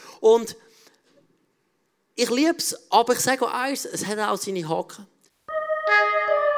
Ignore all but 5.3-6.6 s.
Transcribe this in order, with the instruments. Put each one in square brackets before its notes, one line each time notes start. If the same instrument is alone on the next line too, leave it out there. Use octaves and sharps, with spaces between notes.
[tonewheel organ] D#5
[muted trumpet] G#4
[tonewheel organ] D5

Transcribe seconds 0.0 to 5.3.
Und ich liebe es, aber ich sage auch eins, es hat auch seine Haken.